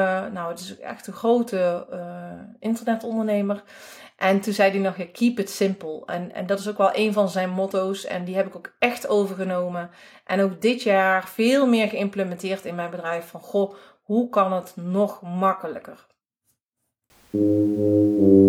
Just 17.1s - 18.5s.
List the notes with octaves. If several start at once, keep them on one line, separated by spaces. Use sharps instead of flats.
G#2
G#2
G2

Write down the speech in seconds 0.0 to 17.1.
nou, het is echt een grote internetondernemer. En toen zei hij nog, ja, keep it simple. En, en dat is ook wel een van zijn motto's. En die heb ik ook echt overgenomen. En ook dit jaar veel meer geïmplementeerd in mijn bedrijf. Van, goh, hoe kan het nog makkelijker?